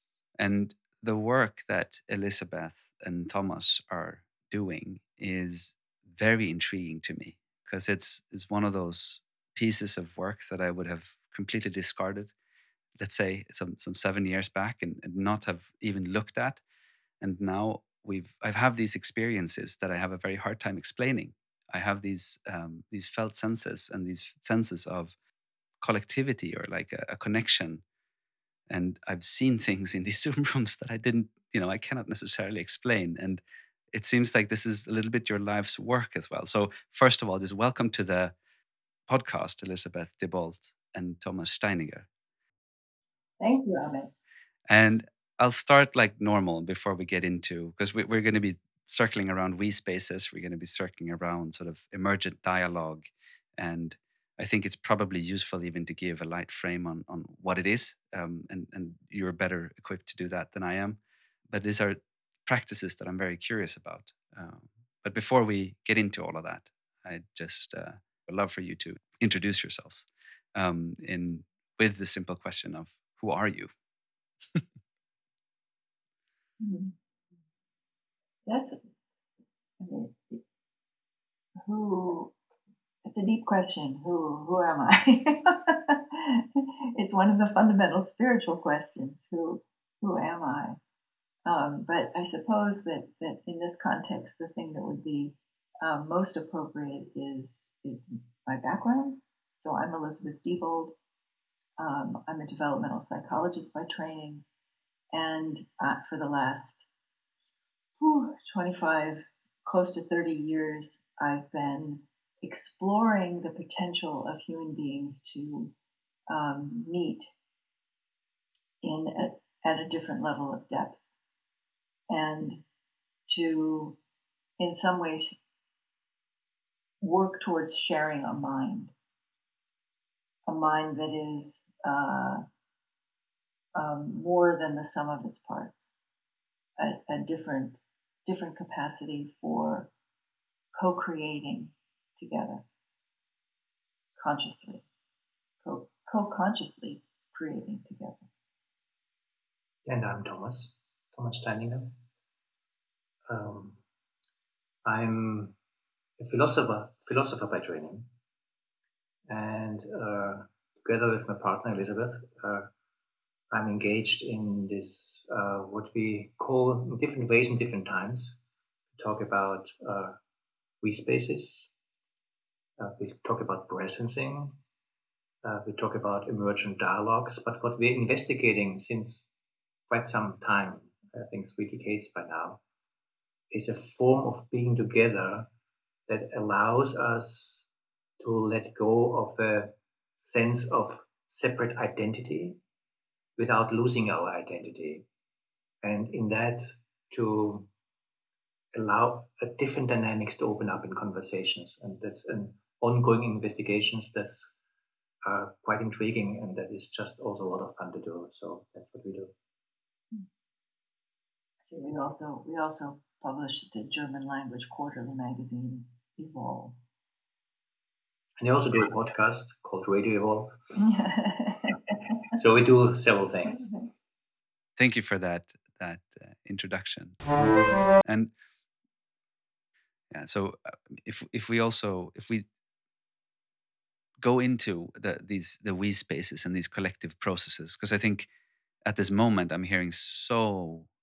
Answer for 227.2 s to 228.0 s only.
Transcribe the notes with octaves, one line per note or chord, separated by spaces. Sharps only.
D3
A2
C5
G3
G3